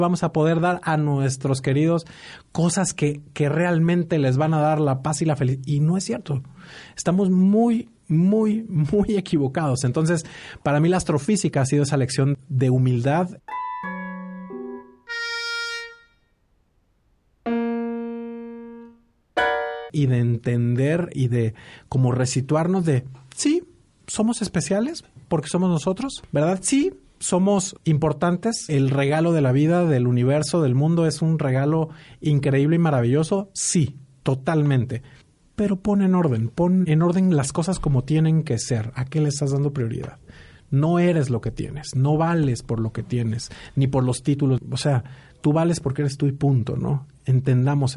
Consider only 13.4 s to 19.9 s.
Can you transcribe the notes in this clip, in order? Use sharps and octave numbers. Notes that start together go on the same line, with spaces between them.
A5 B5
F#3 C5 C#5
B3 F#4 G4
A#4
A#3
A#4 D5 F#5 B5 F#6 G#6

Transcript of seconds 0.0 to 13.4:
vamos a poder dar a nuestros queridos cosas que, que realmente les van a dar la paz y la felicidad. Y no es cierto. Estamos muy muy, muy equivocados. Entonces, para mí la astrofísica ha sido esa lección de humildad